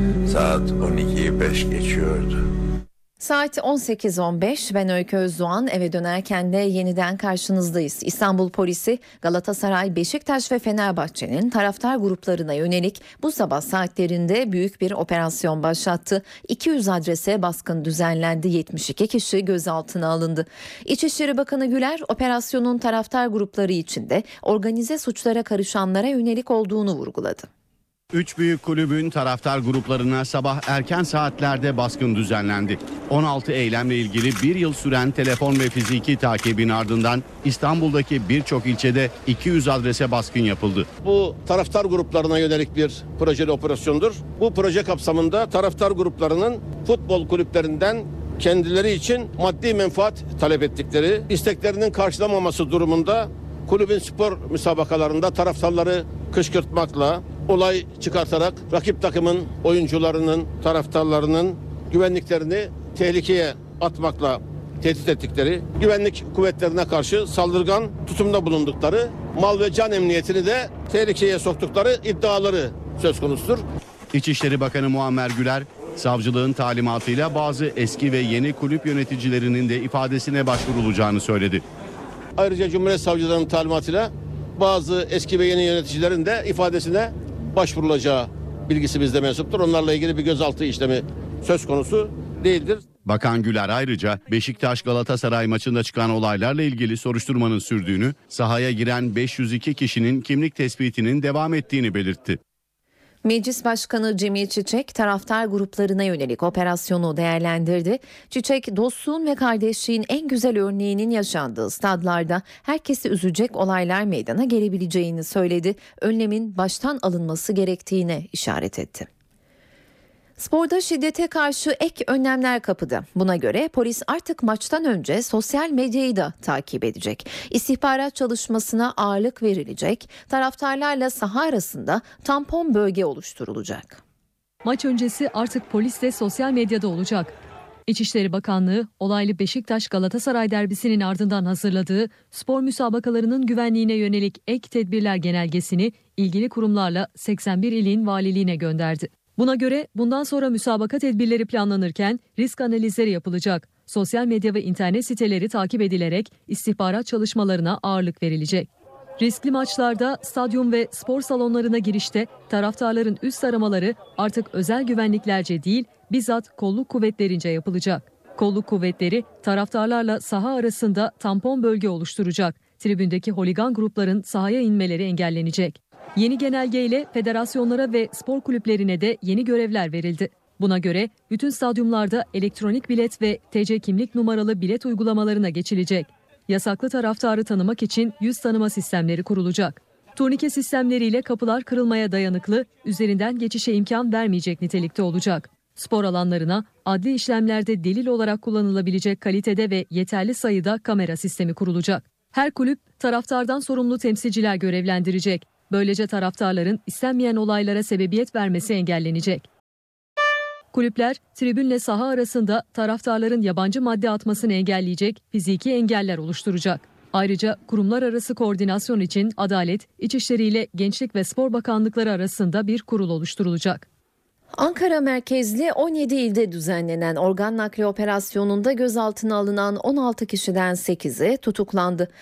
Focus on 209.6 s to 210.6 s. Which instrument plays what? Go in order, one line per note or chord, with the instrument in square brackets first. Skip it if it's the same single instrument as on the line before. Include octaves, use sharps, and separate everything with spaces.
[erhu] D5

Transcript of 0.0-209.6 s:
Saat 12'yi 5 geçiyordu. Saat 18.15 ben Öykü Özdoğan eve dönerken de yeniden karşınızdayız. İstanbul polisi Galatasaray, Beşiktaş ve Fenerbahçe'nin taraftar gruplarına yönelik bu sabah saatlerinde büyük bir operasyon başlattı. 200 adrese baskın düzenlendi 72 kişi gözaltına alındı. İçişleri Bakanı Güler operasyonun taraftar grupları içinde organize suçlara karışanlara yönelik olduğunu vurguladı. Üç büyük kulübün taraftar gruplarına sabah erken saatlerde baskın düzenlendi. 16 eylemle ilgili bir yıl süren telefon ve fiziki takibin ardından İstanbul'daki birçok ilçede 200 adrese baskın yapıldı. Bu taraftar gruplarına yönelik bir projeli operasyondur. Bu proje kapsamında taraftar gruplarının futbol kulüplerinden kendileri için maddi menfaat talep ettikleri, isteklerinin karşılamaması durumunda kulübün spor müsabakalarında taraftarları kışkırtmakla, olay çıkartarak rakip takımın oyuncularının, taraftarlarının güvenliklerini tehlikeye atmakla tehdit ettikleri, güvenlik kuvvetlerine karşı saldırgan tutumda bulundukları, mal ve can emniyetini de tehlikeye soktukları iddiaları söz konusudur. İçişleri Bakanı Muammer Güler, savcılığın talimatıyla bazı eski ve yeni kulüp yöneticilerinin de ifadesine başvurulacağını söyledi. Ayrıca Cumhuriyet Savcılarının talimatıyla bazı eski ve yeni yöneticilerin de ifadesine başvurulacağı bilgisi bizde mensuptur. Onlarla ilgili bir gözaltı işlemi söz konusu değildir. Bakan Güler ayrıca Beşiktaş Galatasaray maçında çıkan olaylarla ilgili soruşturmanın sürdüğünü, sahaya giren 502 kişinin kimlik tespitinin devam ettiğini belirtti. Meclis Başkanı Cemil Çiçek taraftar gruplarına yönelik operasyonu değerlendirdi. Çiçek dostluğun ve kardeşliğin en güzel örneğinin yaşandığı stadlarda herkesi üzecek olaylar meydana gelebileceğini söyledi. Önlemin baştan alınması gerektiğine işaret etti. Sporda şiddete karşı ek önlemler kapıda. Buna göre polis artık maçtan önce sosyal medyayı da takip edecek. İstihbarat çalışmasına ağırlık verilecek. Taraftarlarla saha arasında tampon bölge oluşturulacak. Maç öncesi artık polis de sosyal medyada olacak. İçişleri Bakanlığı olaylı Beşiktaş Galatasaray derbisinin ardından hazırladığı spor müsabakalarının güvenliğine yönelik ek tedbirler genelgesini ilgili kurumlarla 81 ilin valiliğine gönderdi. Buna göre bundan sonra müsabaka tedbirleri planlanırken risk analizleri yapılacak. Sosyal medya ve internet siteleri takip edilerek istihbarat çalışmalarına ağırlık verilecek. Riskli maçlarda stadyum ve spor salonlarına girişte taraftarların üst aramaları artık özel güvenliklerce değil bizzat kolluk kuvvetlerince yapılacak. Kolluk kuvvetleri taraftarlarla saha arasında tampon bölge oluşturacak. Tribündeki holigan grupların sahaya inmeleri engellenecek. Yeni genelgeyle federasyonlara ve spor kulüplerine de yeni görevler verildi. Buna göre bütün stadyumlarda elektronik bilet ve TC kimlik numaralı bilet uygulamalarına geçilecek. Yasaklı taraftarı tanımak için yüz tanıma sistemleri kurulacak. Turnike sistemleriyle kapılar kırılmaya dayanıklı, üzerinden geçişe imkan vermeyecek nitelikte olacak. Spor alanlarına adli işlemlerde delil olarak kullanılabilecek kalitede ve yeterli sayıda kamera sistemi kurulacak. Her kulüp taraftardan sorumlu temsilciler görevlendirecek. Böylece taraftarların istenmeyen olaylara sebebiyet vermesi engellenecek.